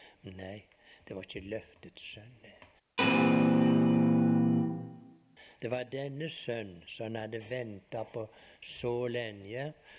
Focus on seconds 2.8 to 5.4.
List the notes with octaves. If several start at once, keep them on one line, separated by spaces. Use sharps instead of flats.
A#2 E3 F#3 G3 C4 B4